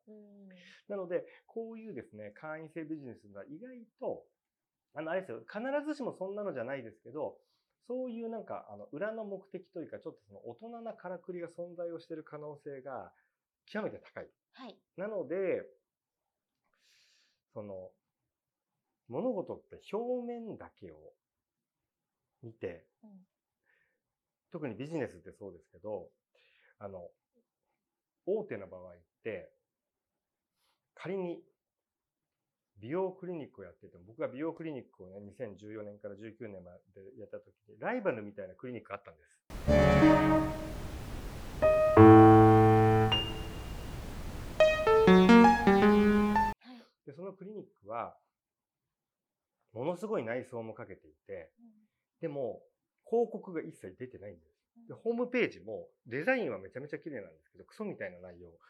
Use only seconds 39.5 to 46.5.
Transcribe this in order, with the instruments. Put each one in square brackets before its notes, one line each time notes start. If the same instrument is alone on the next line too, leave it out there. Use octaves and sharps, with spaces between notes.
[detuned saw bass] D2 [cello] C#3 F#3 [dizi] D5
[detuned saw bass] D#4
[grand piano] D#5
A2
F7
[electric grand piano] D#5
A4
F#3
A#3
G#5
G3
G#3
A5